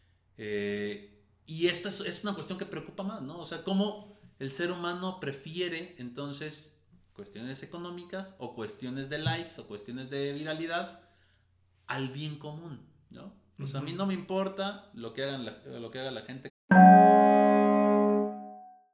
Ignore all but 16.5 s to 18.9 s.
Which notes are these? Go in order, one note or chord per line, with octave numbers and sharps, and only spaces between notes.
F#3 G#3 C#4 F#5 G6